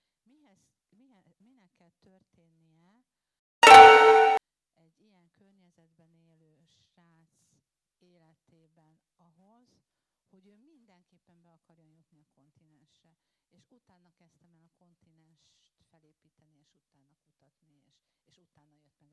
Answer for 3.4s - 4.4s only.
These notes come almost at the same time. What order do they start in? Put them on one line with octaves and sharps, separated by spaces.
A#5 A4 G5 F#5